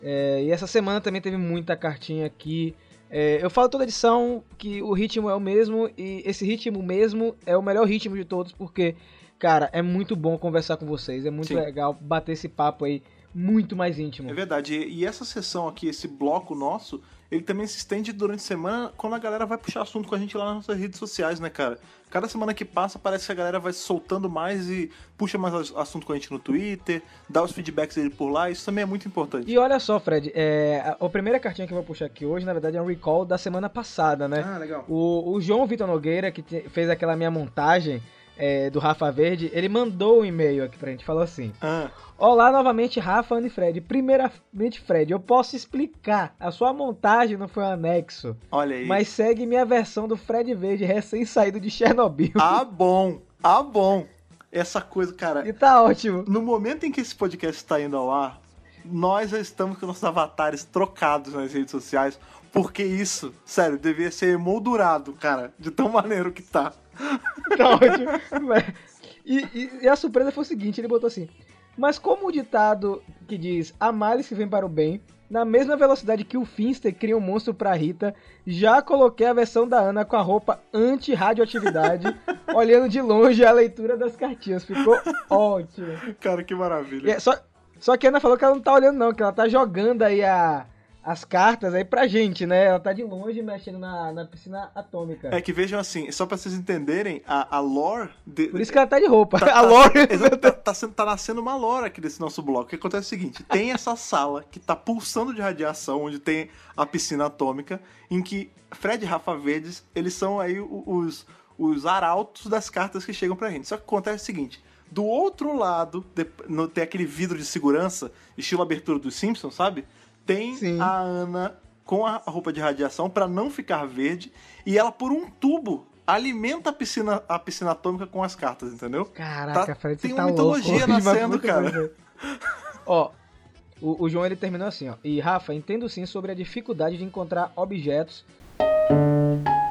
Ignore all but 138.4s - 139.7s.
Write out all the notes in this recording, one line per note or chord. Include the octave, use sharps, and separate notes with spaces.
D#5
D3
G#5